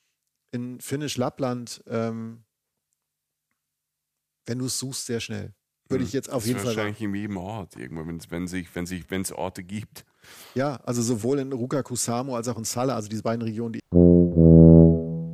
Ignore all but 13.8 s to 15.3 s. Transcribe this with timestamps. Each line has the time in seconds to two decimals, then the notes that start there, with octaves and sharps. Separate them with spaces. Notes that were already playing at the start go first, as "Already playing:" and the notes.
13.93 F2
14.34 E2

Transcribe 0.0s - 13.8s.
in Finnisch Lappland, ähm, wenn du es suchst, sehr schnell. Würde ich jetzt auf jeden Fall sagen. Wahrscheinlich in jedem Ort irgendwo, wenn, wenn sich, wenn sich, wenn es Orte gibt. Ja, also sowohl in Ruka Kusamo als auch in Sala, also diese beiden Regionen, die